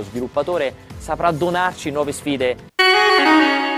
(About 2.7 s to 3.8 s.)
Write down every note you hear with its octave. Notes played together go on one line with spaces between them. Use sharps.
F#4
G#4
F#4
C#4
D#4
C#4